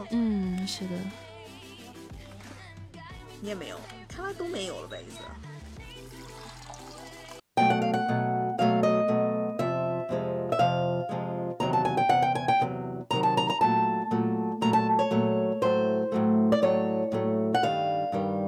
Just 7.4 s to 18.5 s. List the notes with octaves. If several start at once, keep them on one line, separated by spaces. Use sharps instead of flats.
B2 F#3 A3 G5
F#5
F5
F#5
B2 F#3 A3
B2 F#3 A3 F5
D#5
B2 F#3 A3
F2 C3 F3 E5
F2 C3 F3 G#3
E5
F2 C3 F3 F5
F2 C3 F3 G#3
E2 C3 D#3 F#3 A#5
A5
G#5
G5
E2 C3 F#5
G5
G#5
G5
E2 C3 D#3 F#3
E2 C3 D#3 F#3 A#5
A5
A#5
A#5
A#2 F#3 A3 A5
A#2 F#3 A3
A#2 F#3 A3 A#5
A5
C#5
A#2 F#3 A3
A2 F#3 A3 C5
A2 F#3 A3
D5
A2 F#3 A3 C#5
A2 F#3 A3
F#5
G2 D#3 G3 F5
G2 D#3 G3